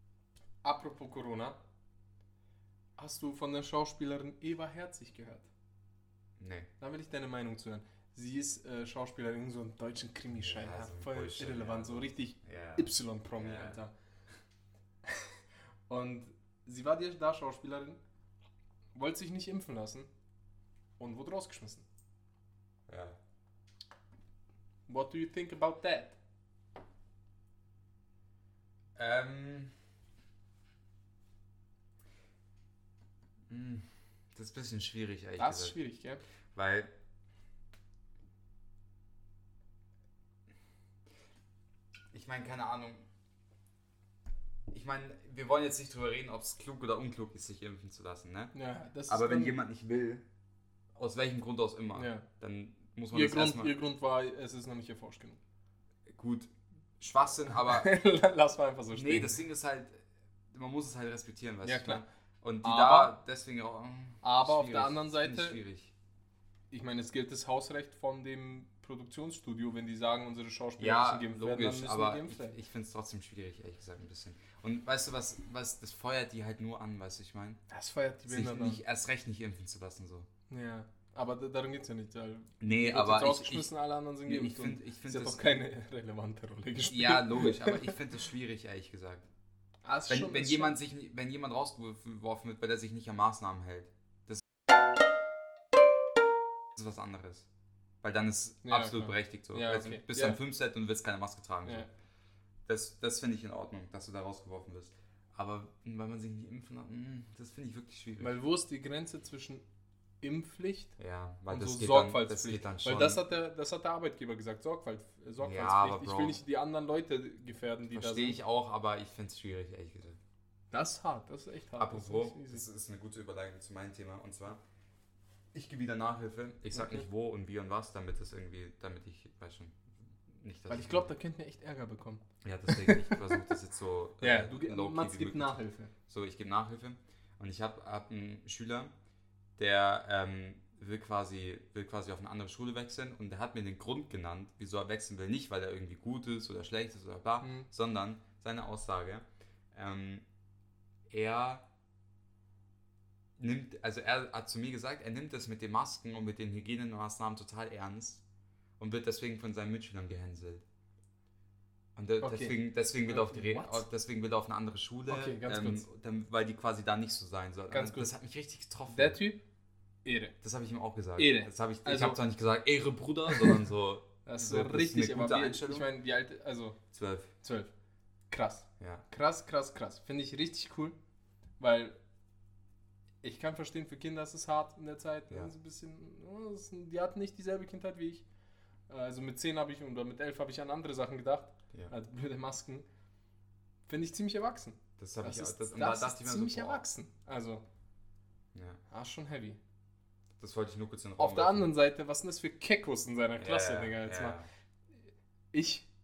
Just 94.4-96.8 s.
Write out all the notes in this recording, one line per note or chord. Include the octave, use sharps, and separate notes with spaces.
B2 F5 F#5 A5
D#5 F5
C5 D5
A#4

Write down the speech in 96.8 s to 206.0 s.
ist was anderes. Weil dann ist Ja, absolut klar. berechtigt so. Ja, Also, okay. Bist Ja. du am Filmset und willst keine Maske tragen. So. Ja. Das, das finde ich in Ordnung, dass du da rausgeworfen wirst. Aber weil man sich nicht impfen hat, mh, das finde ich wirklich schwierig. Weil wo ist die Grenze zwischen Impfpflicht ja, weil und das, so geht dann, das Sorgfaltspflicht? geht dann schon. Weil das hat, der, das hat der Arbeitgeber gesagt, Sorgfalt, äh, Sorgfaltspflicht. aber ich Bro. will nicht die anderen Leute gefährden, die da Verstehe sind. ich auch, aber ich finde es schwierig, ehrlich gesagt. Das ist hart, das ist echt hart. Apropos, das ist das ist eine gute Überleitung zu meinem Thema und zwar, ich gebe wieder Nachhilfe. Ich sag Okay. nicht wo und wie und was, damit das irgendwie, damit ich, weiß schon, nicht, Weil ich glaube, da könnten wir echt Ärger bekommen. Ja, deswegen, ich versuche das jetzt so Ja, äh, du Mats gibt. Nachhilfe. So, ich gebe Nachhilfe und ich habe hab einen Schüler, der ähm, will, quasi, will quasi auf eine andere Schule wechseln und der hat mir den Grund genannt, wieso er wechseln will. Nicht, weil er irgendwie gut ist oder schlecht ist oder bla, Mhm. sondern seine Aussage, ähm, er nimmt, also er hat zu mir gesagt, er nimmt das mit den Masken und mit den Hygienemaßnahmen total ernst und wird deswegen von seinen Mitschülern gehänselt. Und Okay. deswegen, deswegen, will er auf die What? deswegen will er auf eine andere Schule, Okay, ganz ähm. Dann, weil die quasi da nicht so sein soll. Ganz kurz. Das hat mich richtig getroffen. Der Typ, Ehre. das habe ich ihm auch gesagt. Ehre. Das habe ich, ich Also- habe zwar nicht gesagt, Ehre Bruder, sondern so Das ist So, so, das ist richtig, eine aber gute wie, Einstellung. ich meine, wie alt, also zwölf. zwölf. Krass. Ja. Krass, krass, krass. Finde ich richtig cool, weil ich kann verstehen, für Kinder ist es hart in der Zeit. Ja. So ein bisschen, oh, die hatten nicht dieselbe Kindheit wie ich. Also mit 10 habe ich oder mit 11 habe ich an andere Sachen gedacht, ja. als blöde Masken. Finde ich ziemlich erwachsen. Das habe ich auch. ist, Das, und das da dachte ist ich mir ziemlich so, boah, erwachsen. Also, ja, ah, schon heavy. das wollte ich nur kurz in den Raum Auf der anderen Seite, was sind das für Kekos in seiner Klasse, ja, Digga? Jetzt ja, mal. Ich